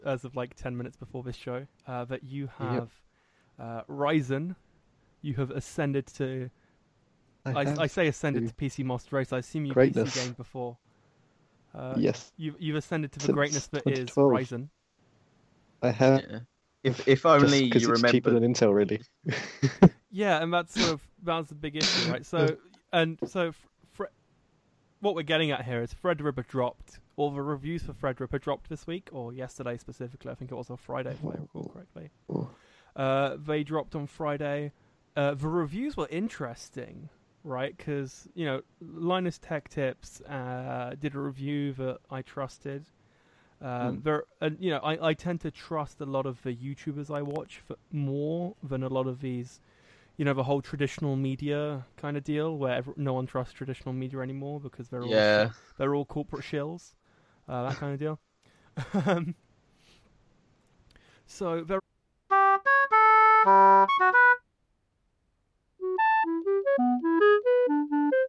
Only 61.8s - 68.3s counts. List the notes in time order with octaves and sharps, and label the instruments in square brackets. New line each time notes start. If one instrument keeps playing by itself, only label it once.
[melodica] G4
C#5
A4
G3
C#6
F#4
B4
[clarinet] F#4
A5
E4
G4
C#5
B3
E4
G#4
B4
D4
D4
C5